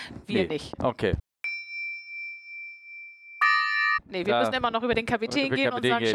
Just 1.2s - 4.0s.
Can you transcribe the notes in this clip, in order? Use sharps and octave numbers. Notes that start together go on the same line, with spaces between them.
D7
D6 D#6 A6 A#6 D7